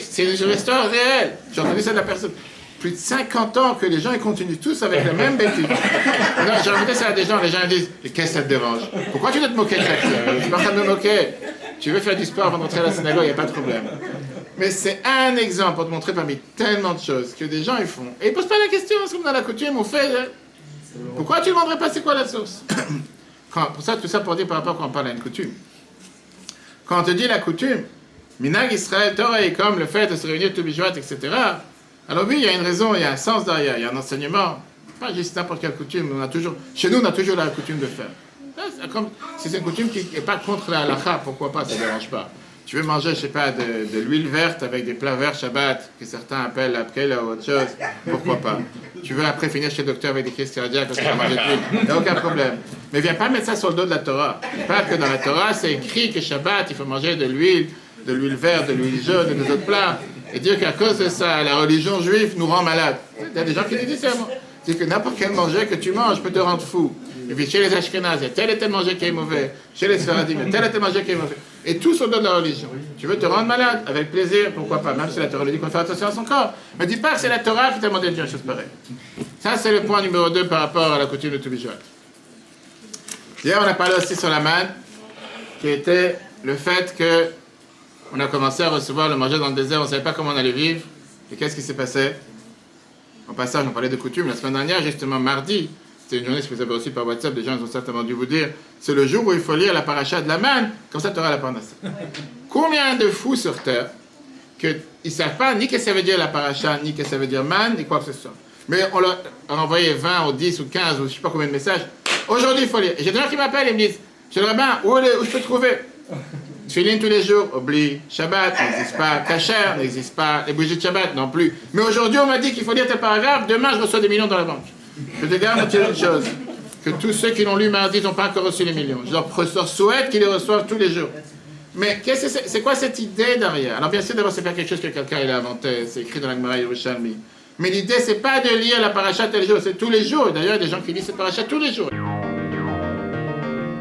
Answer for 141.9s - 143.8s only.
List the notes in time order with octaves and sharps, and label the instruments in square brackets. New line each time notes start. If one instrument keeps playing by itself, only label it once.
[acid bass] G#2 [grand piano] D#3
[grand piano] D#3
[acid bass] G2 [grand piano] A#3
[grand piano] D#3
[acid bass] G2 [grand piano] D#3
[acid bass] F2 [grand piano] D#4
[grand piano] A#3
[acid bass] G2
[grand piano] A#3
[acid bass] A#2 [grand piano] D#3
[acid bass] D3 [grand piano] D#4
[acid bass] C3 [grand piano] A#3
[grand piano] D#3 [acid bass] F3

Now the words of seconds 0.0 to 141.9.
C'est une histoire réelle. J'ai entendu ça de la personne. Plus de 50 ans que les gens ils continuent tous avec la même bêtise. J'ai raconté ça à des gens. Les gens ils disent Mais Qu'est-ce que ça te dérange? Pourquoi tu dois te moquer de ça Je suis en train de me moquer. Tu veux faire du sport avant d'entrer à la synagogue, il n'y a pas de problème. Mais c'est un exemple pour te montrer parmi tellement de choses que des gens ils font. Et ils posent pas la question, c'est comme dans la coutume, on fait. hein. Pourquoi tu ne demanderais pas c'est quoi la source? Pour ça, tout ça pour dire par rapport quand on parle à une coutume. Quand on te dit la coutume, Minag Israël, Torah comme le fait de se réunir tout bijouat, etc. Alors oui, il y a une raison, il y a un sens derrière, il y a un enseignement. Pas juste n'importe quelle coutume. On a toujours, chez nous, on a toujours la coutume de faire. C'est une coutume qui n'est pas contre la halakha, pourquoi pas, ça ne dérange pas. Tu veux manger, je sais pas, de, l'huile verte avec des plats verts Shabbat, que certains appellent pkela ou autre chose, pourquoi pas? Tu veux après finir chez le docteur avec des crises cardiaques parce que tu as de l'huile, il n'y a aucun problème. Mais viens pas mettre ça sur le dos de la Torah. Pas que dans la Torah, c'est écrit que Shabbat, il faut manger de l'huile, de l'huile verte, de l'huile jaune et des autres plats. Et dire qu'à cause de ça, la religion juive nous rend malades. Il y a des gens qui disent ça. C'est que n'importe quel manger que tu manges peut te rendre fou. Et puis chez les Ashkenazes, il y tel manger qui est mauvais. Chez les Sfaradim, il y tel tel manger qui est mauvais. Et tout sur le dos de la religion. Tu veux te rendre malade Avec plaisir, pourquoi pas Même si la Torah dit qu'on fait attention à son corps. Mais dis pas que c'est la Torah qui t'a demandé de dire une chose pareille. Ça, c'est le point numéro 2 par rapport à la coutume de Toubijoat. Hier, on a parlé aussi sur la manne, qui était le fait que on a commencé à recevoir le manger dans le désert, on ne savait pas comment on allait vivre. Et qu'est-ce qui s'est passé? En passage, on parlait de coutume. La semaine dernière, justement, mardi, c'était une journée avez reçue par WhatsApp, des gens ont certainement dû vous dire, c'est le jour où il faut lire la paracha de la manne, comme ça tu auras la parnassa. Combien de fous sur terre qu'ils ne savent pas ni que ça veut dire la paracha, ni que ça veut dire manne, ni quoi que ce soit. Mais on leur a envoyé 20 ou 10 ou 15 ou je ne sais pas combien de messages. Aujourd'hui, il faut lire. J'ai des gens qui m'appellent et me disent, Monsieur le rabbin, où, est le- où je peux trouver? Tefillin tous les jours, oublie. Shabbat n'existe pas. Kasher n'existe pas. Les bougies de Shabbat non plus. Mais aujourd'hui, on m'a dit qu'il faut lire tes paragraphes. Demain, je reçois des millions dans la banque. Je te garantis une chose. Que tous ceux qui l'ont lu mardi n'ont pas encore reçu les millions. Je leur, souhaite qu'ils les reçoivent tous les jours. Mais c'est, quoi cette idée derrière? Alors bien sûr, d'abord, c'est pas quelque chose que quelqu'un a inventé. C'est écrit dans la Gemara Yerushalmi. Mais l'idée, c'est pas de lire la paracha tous les jours, c'est tous les jours. D'ailleurs, il y a des gens qui lisent cette paracha tous les jours.